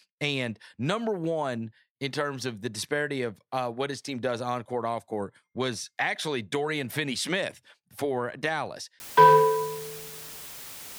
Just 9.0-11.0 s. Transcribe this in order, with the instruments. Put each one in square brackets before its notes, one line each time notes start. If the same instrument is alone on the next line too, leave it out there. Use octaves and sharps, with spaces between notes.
[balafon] D#3 A4 B5